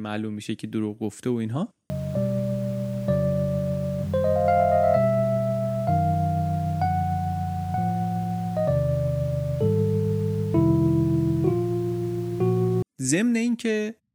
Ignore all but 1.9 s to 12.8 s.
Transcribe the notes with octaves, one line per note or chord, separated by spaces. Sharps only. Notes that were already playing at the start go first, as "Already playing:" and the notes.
Already playing: F2 C#3 F#3 D#5
B2 G3 D5
F2 C#3 F#3 D5
F#2 D#3 G3
C5
D#5
F5
F5
E5
D#5
E5
B2 G3 E5
F#2 D#3 F#3 F5
F#2 D3 F3 F#5
A2 F3 F#5
D#5
E2 C3 D#3 D5
G#2 D#3 G3 A4
F2 C3 D#3 G3 E4
F#4
A#2 F3 F4
A#2 F3 F#4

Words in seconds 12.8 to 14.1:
ضمن اینکه